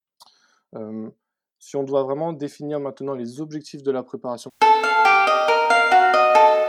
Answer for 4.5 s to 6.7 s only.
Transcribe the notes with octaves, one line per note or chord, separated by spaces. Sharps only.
A4
F5
G4
D#5
A#4
F5
F#4
D#5
A4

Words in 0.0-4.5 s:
Euh, si on doit vraiment définir maintenant les objectifs de la préparation